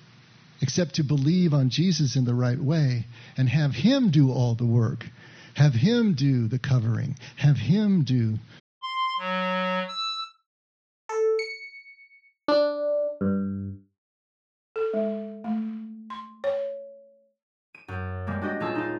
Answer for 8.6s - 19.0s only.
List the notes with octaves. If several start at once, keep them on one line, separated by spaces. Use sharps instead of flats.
C6
F#3
E6
A4
C#7
D4
G2
A4
G#3
A3
C6
C#5
D#7
F#2
B2 G3 G#3 A#3
D4 F#4 G4 D#5
D#1 C#4 F4 G#4 A5 E6
D#4 F4